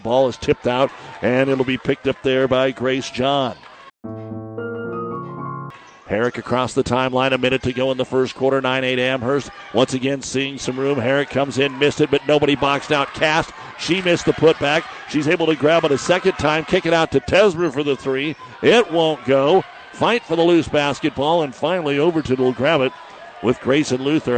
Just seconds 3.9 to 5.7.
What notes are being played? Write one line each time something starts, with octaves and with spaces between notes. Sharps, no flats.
A2
A2
A#3 F6
F6
F3
D#6
C#3 C#6
C6
C#3 C#6
C6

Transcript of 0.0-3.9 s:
Ball is tipped out, and it'll be picked up there by Grace John.